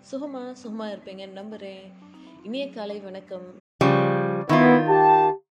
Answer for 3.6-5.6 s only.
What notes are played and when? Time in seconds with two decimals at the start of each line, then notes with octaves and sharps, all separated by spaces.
3.81 C#3 F3 G3
4.49 D#3 B3 E4 F4
4.88 G4 A5